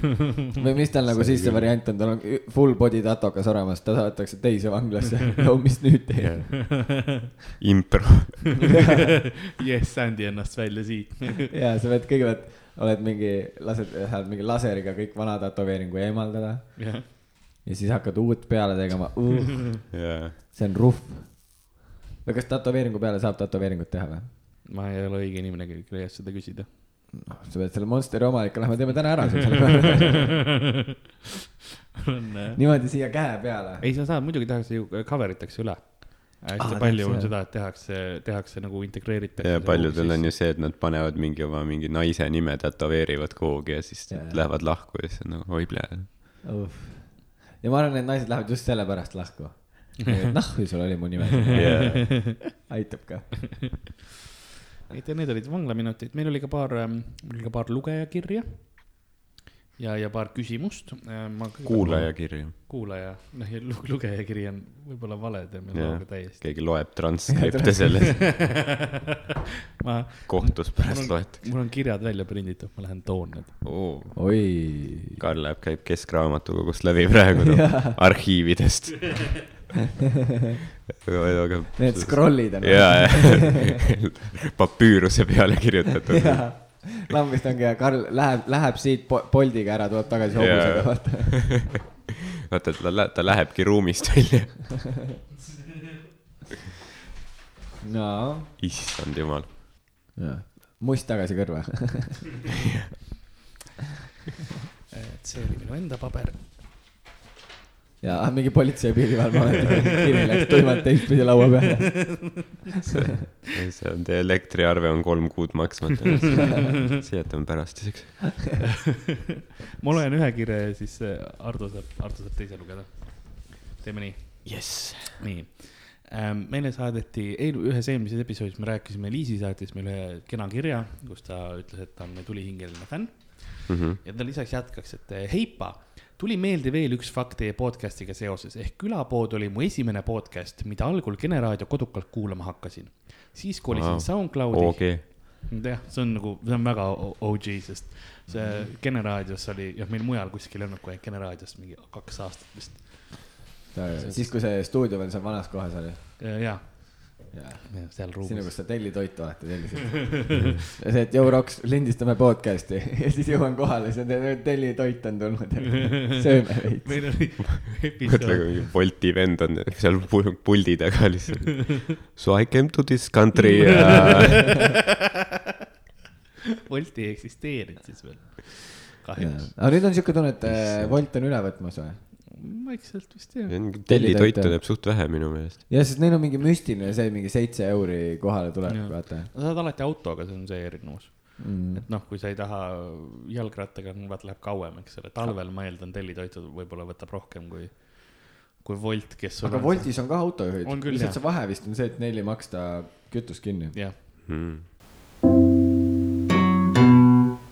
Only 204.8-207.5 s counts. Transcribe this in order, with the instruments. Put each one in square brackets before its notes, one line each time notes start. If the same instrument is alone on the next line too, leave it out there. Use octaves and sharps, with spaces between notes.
[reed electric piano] F#2 C4 E4
[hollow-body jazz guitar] F#3
B2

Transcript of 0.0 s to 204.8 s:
Või mis tal nagu sisse variant on, tal on full body tatokas olemas, ta saadetakse teise vanglasse. No mis nüüd teeb impro. Yes, Sandy ennast välja siit. Ja sa pead kõigepealt, oled mingi, lased, saad mingi laseriga kõik vana tätoveeringu eemaldada. Yeah.. Ja siis hakkad uut peale tegema uh, yeah.. see on ruhv. või kas tätoveeringu peale saab tätoveeringut teha või? ma ei ole õige inimene, kelle käest seda küsida. noh, sa pead selle Monsteri omanik olema, teeme täna ära selle. niimoodi siia käe peale. ei, sa saad, muidugi tehakse ju, cover itakse üle. hästi Aa, palju on seda, et tehakse, tehakse nagu integreeritakse. ja paljudel on ju see, et nad panevad mingi oma mingi naise nime tätoveerivad kuhugi ja siis jaa. lähevad lahku ja siis on nagu oi plee. Ja ma arvan, et naised lähevad just sellepärast lahku. nahku sul oli mu nime aitab ka. et need olid vanglaminutid, meil oli ka paar, meil oli ka paar lugejakirja. ja, ja paar küsimust. kuulajakirju, kuulaja, noh ja lu- lugejakiri on võib-olla vale terminoloogia täiesti. keegi loeb transkripte sellest, ma, kohtus pärast mul on, loetakse. mul on kirjad välja prinditud, ma lähen toon need. oi. Karl läheb, käib keskraamatukogust läbi praegu arhiividest. aga, aga. Need scroll'id on. ja, ja papüüruse peale kirjutatud. lambist ongi ja Karl läheb, läheb siit Boltiga ära, tuleb tagasi hobusega, vaata. vaata, et ta, lä- ta lähebki ruumist välja. no, issand jumal. must tagasi kõrva. et see oli minu enda paber. Ja ah, mingi politsei ja piirivalveameti kiri läks tuimalt teistpidi laua peale. see on, teie elektriarve on kolm kuud maksmata. see jätame pärastiseks. ma loen ühe kirja ja siis äh, Ardo saab, Ardo saab teise lugeda. teeme nii. jess. nii ähm,, meile saadeti, eel-, ühes eelmises episoodis me rääkisime, Liisi saatis meile ühe kena kirja, kus ta ütles, et ta on tulihingeline fänn. Mhm. ja ta lisaks jätkaks, et eh, heipa, tuli meelde veel üks fakt teie podcast'iga seoses ehk külapood oli mu esimene podcast, mida algul Kene raadio kodukalt kuulama hakkasin. siis kolisin wow. SoundCloudi. OG. jah, see on nagu, see on väga OG, sest see Kene raadios oli, jah, meil mujal kuskil ei olnud kui ainult Kene raadios mingi kaks aastat vist. siis, kui see stuudio veel seal vanas kohas oli. ja, ja seal ruumis. kus sa tellitoitu alati tellisid. see, et jõu Roks, lindistame podcast'i ja siis jõuan kohale, siis on tellitoit on tulnud ja sööme veits. meil oli mõtle, episood, kui mingi Bolti vend on seal pu- puldi taga lihtsalt. So I came to this country ja Wolti ei eksisteerinud siis veel, kahjuks. aga nüüd on siuke tunne, et äh, Wolt on üle võtmas või? Vaikselt vist jah. tellitoitu teeb suht vähe minu meelest. ja, sest neil on mingi müstiline see, mingi seitse euri kohale tuleb, vaata sa saad alati autoga, see on see erinevus. mm.. et noh, kui sa ei taha jalgrattaga, vaata läheb kauem, eks ole, talvel ma eeldan tellitoitu võib-olla võtab rohkem kui, kui Wolt, kes aga Woltis on ka autojuhid On, lihtsalt jah. see vahe vist on see, et neil ei maksta kütust kinni, jah, Hmm.